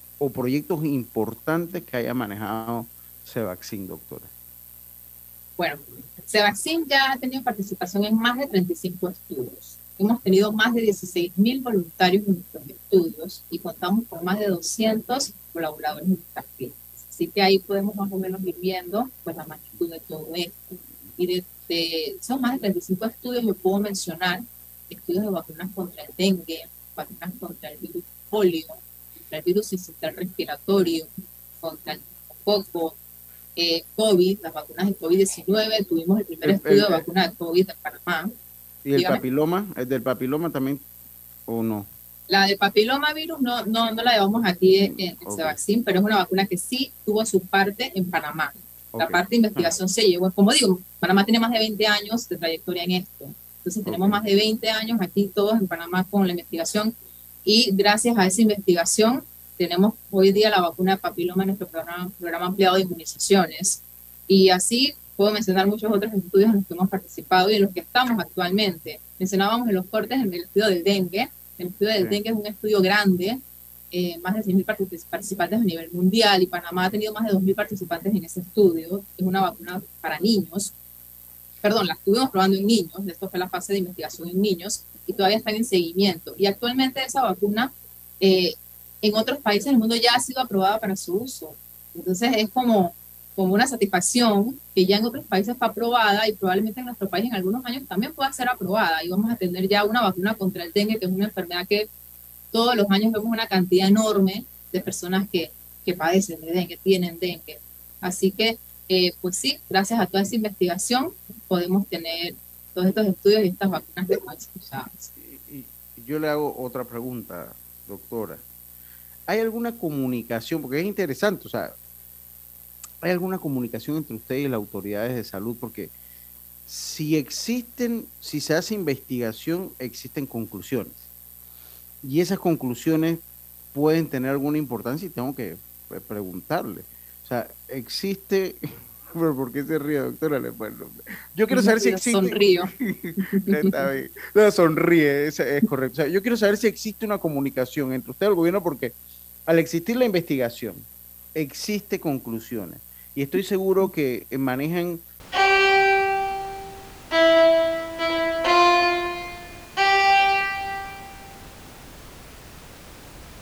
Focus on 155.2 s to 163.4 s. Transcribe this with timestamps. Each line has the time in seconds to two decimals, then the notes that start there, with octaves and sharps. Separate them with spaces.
155.33 G4
157.11 E4
157.99 E4
158.44 F4
159.77 G4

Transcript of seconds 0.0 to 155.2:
o proyectos importantes que haya manejado Cevaxin, doctora. Bueno, Cevaxin ya ha tenido participación en más de 35 estudios. Hemos tenido más de 16 mil voluntarios en nuestros estudios y contamos con más de 200 colaboradores en nuestras clínicas. Así que ahí podemos más o menos ir viendo pues, la magnitud de todo esto. Y de, son más de 35 estudios, yo puedo mencionar estudios de vacunas contra el dengue, vacunas contra el virus polio, el sistema respiratorio, contra el poco, eh, COVID, las vacunas de COVID-19, tuvimos el primer estudio de vacuna de COVID en Panamá. ¿Y el papiloma? ¿El del papiloma también o no? La del papilomavirus no, no, no la llevamos aquí en, en okay. pero es una vacuna que sí tuvo su parte en Panamá. La parte de investigación se llevó, como digo, Panamá tiene más de 20 años de trayectoria en esto. Entonces tenemos más de 20 años aquí todos en Panamá con la investigación y gracias a esa investigación tenemos hoy día la vacuna de papiloma en nuestro programa, programa ampliado de inmunizaciones. Y así puedo mencionar muchos otros estudios en los que hemos participado y en los que estamos actualmente. Mencionábamos en los cortes en el estudio del dengue, el estudio del dengue es un estudio grande, eh, más de 6.000 participantes a nivel mundial y Panamá ha tenido más de 2.000 participantes en ese estudio. Es una vacuna para niños. Perdón, la estuvimos probando en niños, esto fue la fase de investigación en niños y todavía están en seguimiento. Y actualmente esa vacuna eh, en otros países del mundo ya ha sido aprobada para su uso. Entonces es como como una satisfacción que ya en otros países fue aprobada y probablemente en nuestro país en algunos años también pueda ser aprobada y vamos a tener ya una vacuna contra el dengue, que es una enfermedad que todos los años vemos una cantidad enorme de personas que, que padecen de dengue, tienen dengue. Así que, eh, pues sí, gracias a toda esa investigación podemos tener todos estos estudios y estas vacunas y, y yo le hago otra pregunta, doctora. ¿Hay alguna comunicación? Porque es interesante, o sea, ¿Hay alguna comunicación entre ustedes y las autoridades de salud? Porque si existen, si se hace investigación, existen conclusiones. Y esas conclusiones pueden tener alguna importancia y tengo que preguntarle. O sea, existe... ¿Por qué se ríe, doctora? Yo quiero saber si existe... Sonrío. no, sonríe, es, es correcto. O sea, yo quiero saber si existe una comunicación entre usted y el gobierno porque al existir la investigación, existe conclusiones y estoy seguro que manejan